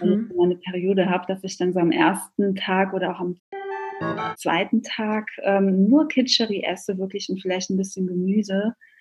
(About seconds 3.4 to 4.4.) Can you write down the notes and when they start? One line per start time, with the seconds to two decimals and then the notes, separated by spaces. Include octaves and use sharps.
3.52 G4
3.71 A5
4.01 A2 E3 G#3 C#5 A#5
4.17 A4 F#5 G5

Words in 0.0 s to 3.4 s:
wenn ich meine Periode habe, dass ich dann so am ersten Tag oder auch am